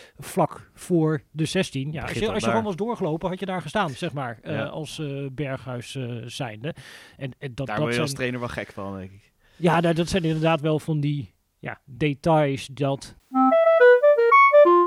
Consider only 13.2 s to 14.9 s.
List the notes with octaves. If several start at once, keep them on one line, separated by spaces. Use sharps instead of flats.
C4
E5
E5
B4
D5
A#4
C#6
D5
F4